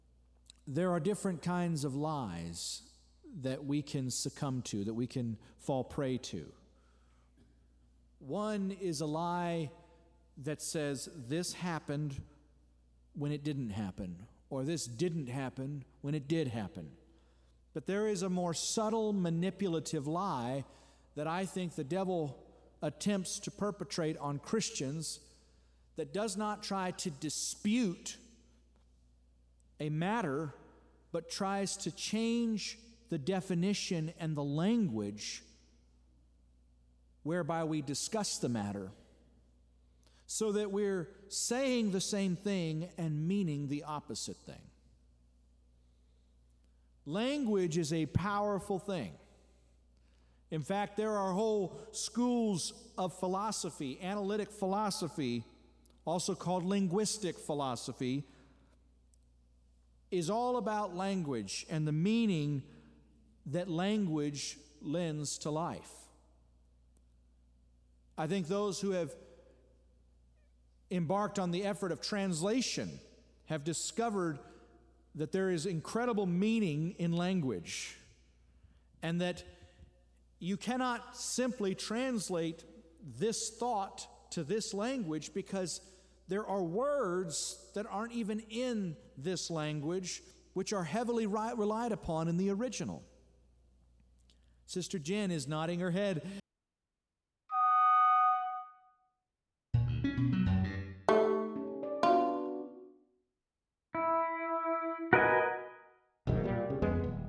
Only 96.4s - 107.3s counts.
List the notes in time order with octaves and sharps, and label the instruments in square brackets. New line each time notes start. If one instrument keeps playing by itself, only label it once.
[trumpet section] F#5 D#6
[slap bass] A#2
D2
C#4
B2
F#3
F#2
G2
[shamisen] A3 [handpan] D#4 A4 [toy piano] G4
[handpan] C#4
D5
[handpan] B3 D4 F#4 [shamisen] F4
[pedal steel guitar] E4
F#4 A#4 B4 D#5 G#5
[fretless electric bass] E1 B1 G#2 D#3
A#2 G3
C#3
F2 G#3 B3
D#1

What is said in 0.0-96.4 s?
there are different kinds of lies that we can succumb to, that we can fall prey to. One is a lie that says this happened when it didn't happen, or this didn't happen when it did happen. But there is a more subtle, manipulative lie that I think the devil attempts to perpetrate on Christians that does not try to dispute a matter, but tries to change the definition and the language whereby we discuss the matter so that we're saying the same thing and meaning the opposite thing. Language is a powerful thing. In fact, there are whole schools of philosophy, analytic philosophy, also called linguistic philosophy, is all about language and the meaning that language lends to life. I think those who have embarked on the effort of translation have discovered that there is incredible meaning in language and that you cannot simply translate this thought to this language because there are words that aren't even in this language which are heavily relied upon in the original. Sister Jen is nodding her head.